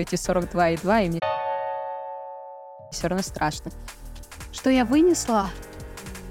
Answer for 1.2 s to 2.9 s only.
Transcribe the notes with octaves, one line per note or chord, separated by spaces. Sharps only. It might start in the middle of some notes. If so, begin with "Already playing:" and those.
C#5 D#5 F#5 A5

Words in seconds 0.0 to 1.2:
эти 42,2, и мне